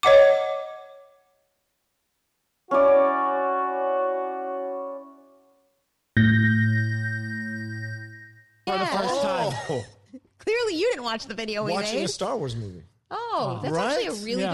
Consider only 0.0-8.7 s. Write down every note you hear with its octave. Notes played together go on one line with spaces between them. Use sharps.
C#5 D#5 F#5 D6
C#4 E4 F#4 D5
A2 G6 A#6